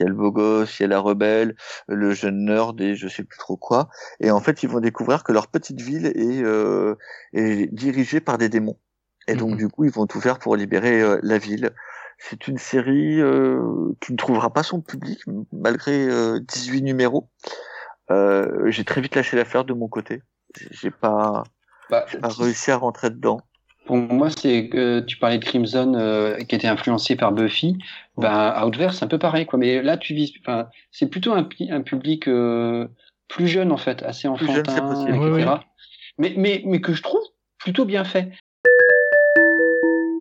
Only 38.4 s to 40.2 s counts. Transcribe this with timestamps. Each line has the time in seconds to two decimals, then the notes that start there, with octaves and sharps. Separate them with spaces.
38.65 B4 A6
38.79 G#6
38.89 D5 A6
39.12 D5 A6
39.36 E4 A6
39.59 B4
39.83 E4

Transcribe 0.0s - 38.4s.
Il y a le beau gosse, il y a la rebelle, le jeune nerd et je sais plus trop quoi. Et en fait, ils vont découvrir que leur petite ville est, euh, est dirigée par des démons. Et donc, mhm. du coup, ils vont tout faire pour libérer la ville. C'est une série qui ne trouvera pas son public malgré 18 numéros. J'ai très vite lâché l'affaire de mon côté. J'ai pas, bah, pas réussi à rentrer dedans. Pour moi, c'est que tu parlais de Crimson euh, qui était influencé par Buffy. Ben, Outverse, c'est un peu pareil, quoi. Mais là, tu vises, enfin, c'est plutôt un, un public euh, plus jeune en fait, assez enfantin, etc. Mais, mais, mais que je trouve plutôt bien fait.